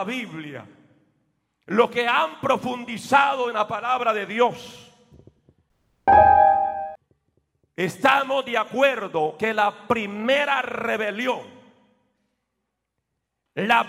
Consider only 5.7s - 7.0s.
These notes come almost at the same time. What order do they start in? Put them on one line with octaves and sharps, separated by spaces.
G5 G#5 D#5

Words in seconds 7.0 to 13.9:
estamos de acuerdo que la primera rebelión, la